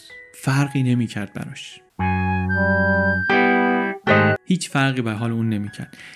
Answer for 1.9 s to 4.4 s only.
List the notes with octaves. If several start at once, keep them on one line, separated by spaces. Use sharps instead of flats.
F#2 G#5
G3 G6
G3 B3 E4 G4
G#2 D#3 G#3 A3 G4 C5 D#5 F#6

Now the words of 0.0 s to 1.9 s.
فرقی نمی‌کرد براش.